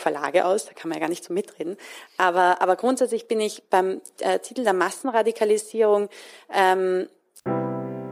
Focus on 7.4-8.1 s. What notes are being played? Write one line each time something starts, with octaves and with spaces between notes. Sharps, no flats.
C3 G3 B3 E4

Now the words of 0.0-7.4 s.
Verlage aus, da kann man ja gar nicht so mitreden. Aber, aber grundsätzlich bin ich beim äh, Titel der Massenradikalisierung ähm,